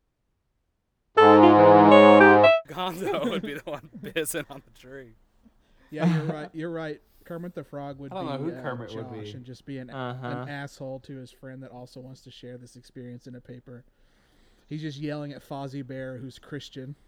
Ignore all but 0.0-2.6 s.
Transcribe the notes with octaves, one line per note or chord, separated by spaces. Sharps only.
G#2 A4
F4
E3
C#5
G4
E5